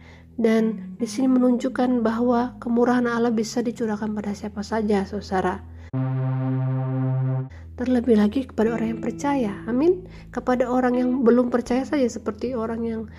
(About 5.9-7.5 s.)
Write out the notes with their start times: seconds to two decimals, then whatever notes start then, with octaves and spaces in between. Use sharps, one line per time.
5.93 C3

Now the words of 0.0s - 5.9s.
Dan di sini menunjukkan bahwa kemurahan Allah bisa dicurahkan pada siapa saja, saudara.